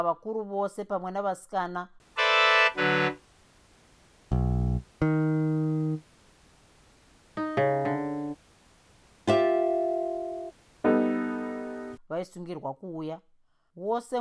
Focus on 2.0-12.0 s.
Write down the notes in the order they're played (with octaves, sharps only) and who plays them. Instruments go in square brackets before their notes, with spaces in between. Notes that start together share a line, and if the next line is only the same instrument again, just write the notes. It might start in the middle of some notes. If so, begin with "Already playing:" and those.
[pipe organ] A4 B4 C5 D5 E5 A5
D3 F#3 B4
[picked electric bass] B1
D#3
[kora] D#4
C#3
D3
[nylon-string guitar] F4 G4 E5
[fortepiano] G3 B3 D#4 A4